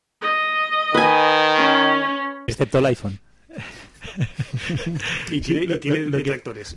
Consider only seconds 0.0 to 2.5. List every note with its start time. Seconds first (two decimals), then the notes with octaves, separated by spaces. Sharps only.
0.22 D#5
0.94 D#3 B4 G#5
1.58 C#4